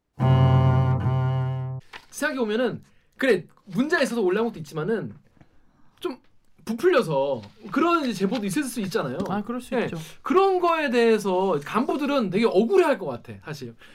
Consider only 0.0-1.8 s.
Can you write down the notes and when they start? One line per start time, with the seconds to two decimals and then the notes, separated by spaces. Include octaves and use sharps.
0.19 F#1 C3
1.01 C3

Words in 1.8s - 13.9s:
생각해 보면은 그래 문제가 있어서 올라온 것도 있지만은 좀 부풀려서 그런 제보도 있을 수 있잖아요. 아 그럴 수 네. 있죠. 그런 거에 대해서 간부들은 되게 억울해할 것 같아 사실.